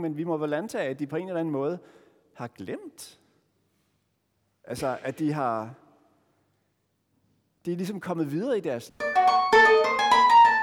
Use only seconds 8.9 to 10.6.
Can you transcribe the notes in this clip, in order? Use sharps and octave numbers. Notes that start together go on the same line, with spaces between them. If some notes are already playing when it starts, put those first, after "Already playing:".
D5
F#4
C#6
A4
D#5
C5
G#5
B5
A#5
A5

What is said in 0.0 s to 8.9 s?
men vi må vel antage, at de på en eller anden måde har glemt. Altså, at de har, de er ligesom kommet videre i deres